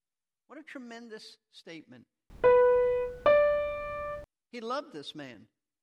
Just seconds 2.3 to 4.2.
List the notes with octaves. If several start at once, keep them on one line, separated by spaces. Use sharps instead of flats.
B4
D5